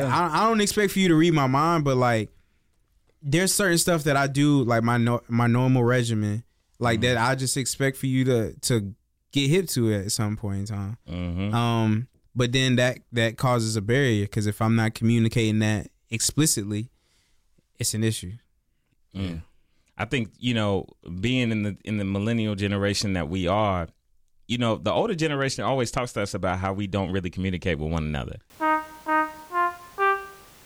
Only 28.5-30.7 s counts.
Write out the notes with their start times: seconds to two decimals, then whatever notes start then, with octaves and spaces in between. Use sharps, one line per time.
28.61 D#4
29.07 D#4
29.52 F4
29.99 G4